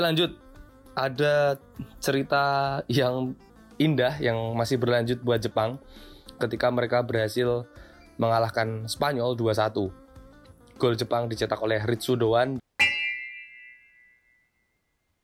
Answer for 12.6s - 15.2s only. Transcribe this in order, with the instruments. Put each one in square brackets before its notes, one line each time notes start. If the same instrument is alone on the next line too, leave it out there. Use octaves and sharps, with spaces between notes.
[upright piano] B6 C7 D7 E7 F7